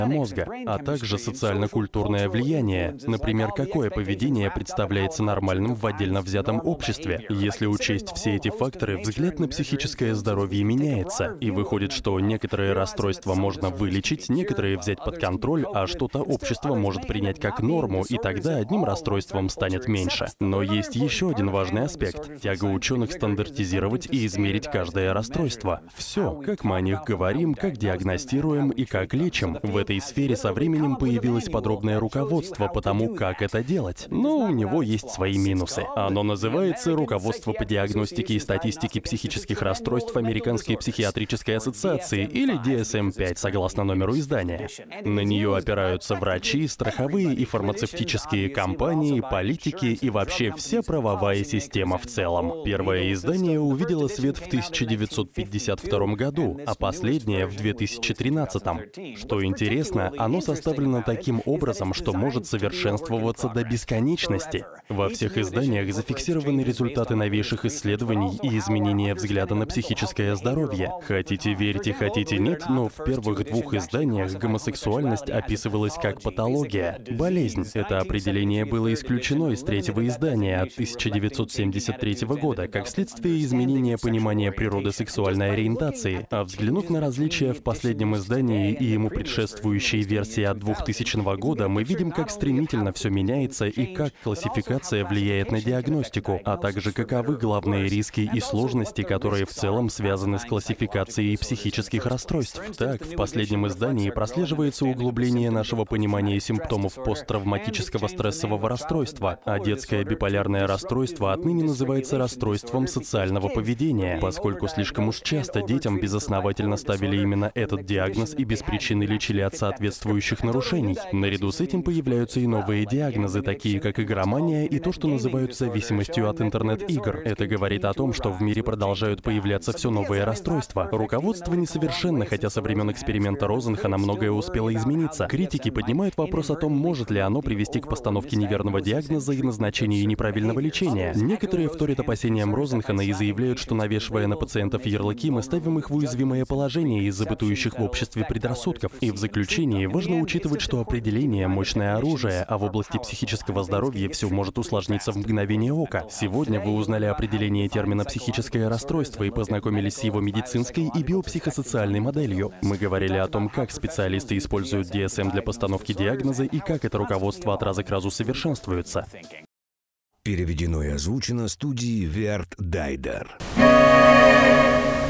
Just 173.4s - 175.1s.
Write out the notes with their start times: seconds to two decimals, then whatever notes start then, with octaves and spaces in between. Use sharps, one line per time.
173.57 C#3 B3 C#4 C#5 D#5